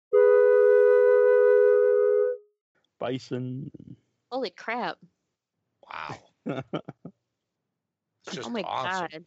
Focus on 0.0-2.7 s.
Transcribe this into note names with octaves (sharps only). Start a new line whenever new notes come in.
G#4 B4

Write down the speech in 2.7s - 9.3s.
bison. Holy crap. Wow. It's just Oh my awesome God.